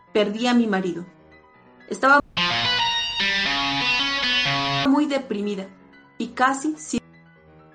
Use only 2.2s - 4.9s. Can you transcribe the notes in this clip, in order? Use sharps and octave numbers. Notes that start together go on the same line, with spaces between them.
F3
A#2
B4
A#5
G3
C#3
B3
C#4
B3
C#3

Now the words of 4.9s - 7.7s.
muy deprimida y casi sin...